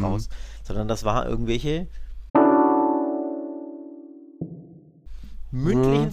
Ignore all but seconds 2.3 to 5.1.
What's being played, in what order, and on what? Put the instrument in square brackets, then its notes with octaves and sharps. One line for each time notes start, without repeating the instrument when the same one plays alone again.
[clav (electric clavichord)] C#4 D4 E4 F#4 A4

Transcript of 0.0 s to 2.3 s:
raus. Sondern das war irgendwelche